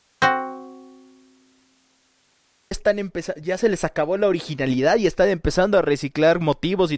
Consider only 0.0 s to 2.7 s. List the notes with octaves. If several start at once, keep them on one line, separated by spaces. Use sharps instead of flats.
C4 F#4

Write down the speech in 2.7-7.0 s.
están empezando, ya se les acabó la originalidad y están empezando a reciclar motivos y